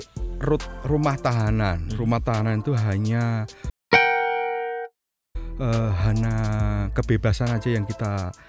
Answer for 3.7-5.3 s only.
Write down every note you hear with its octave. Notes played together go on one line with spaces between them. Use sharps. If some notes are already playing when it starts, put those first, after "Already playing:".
A#4 F#5 G5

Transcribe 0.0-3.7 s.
Jadi rumah tahanan, Hmm. rumah tahanan itu hanya